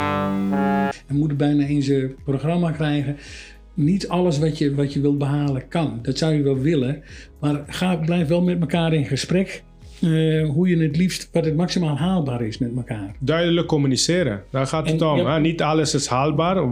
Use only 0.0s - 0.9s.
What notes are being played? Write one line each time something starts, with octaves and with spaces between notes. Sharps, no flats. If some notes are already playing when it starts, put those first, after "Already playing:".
Already playing: G2 D3 G3
C#3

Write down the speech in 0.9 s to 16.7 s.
en moet bijna in zijn programma krijgen. Niet alles wat je, wat je wilt behalen kan. Dat zou je wel willen, maar ga, blijf wel met elkaar in gesprek. Eh, hoe je het liefst, wat het maximaal haalbaar is met elkaar. duidelijk communiceren. Daar gaat het En, om. ja. hè. Niet alles is haalbaar.